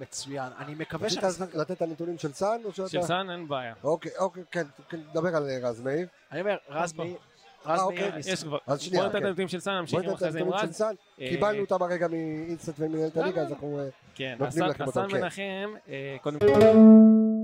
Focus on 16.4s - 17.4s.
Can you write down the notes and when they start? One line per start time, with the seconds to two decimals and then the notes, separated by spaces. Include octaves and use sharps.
16.41 G#3
16.48 C#4
16.54 G#3
16.61 A3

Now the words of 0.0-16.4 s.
מצוין. אני מקווה רצית שהמשחק... לתת את הנתונים של סאן או שאתה... של סאן אין בעיה. אוקיי, אוקיי, כן, כן, דבר על אה, רז מאיר. אני אומר, רז. מאיר... רז אה, מאיר... אוקיי. יש כבר, אז שנייה, בוא ניתן את כן. הנתונים של סאן, נמשיך אחרי זה עם רז. אה, קיבלנו אותם הרגע מאינסטנט ומנהלת הליגה, אז אנחנו... כן, נותנים לכם אותם, הסן כן. מנחם, קודם